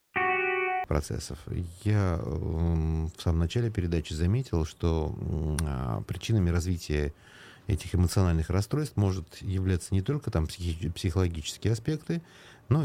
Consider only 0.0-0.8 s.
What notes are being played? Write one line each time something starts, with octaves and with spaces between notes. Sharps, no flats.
F#4 G4